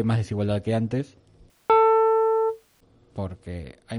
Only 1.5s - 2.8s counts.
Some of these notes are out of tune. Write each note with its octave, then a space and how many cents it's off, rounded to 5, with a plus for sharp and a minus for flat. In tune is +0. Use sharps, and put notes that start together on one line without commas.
A4 +20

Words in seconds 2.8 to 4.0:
porque hay